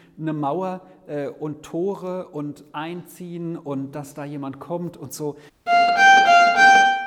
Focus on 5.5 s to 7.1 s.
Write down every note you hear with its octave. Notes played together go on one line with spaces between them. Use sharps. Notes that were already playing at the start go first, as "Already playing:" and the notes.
F5
G5
F5
G5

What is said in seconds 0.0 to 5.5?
Eine Mauer äh, und Tore und Einziehen und dass da jemand kommt und so.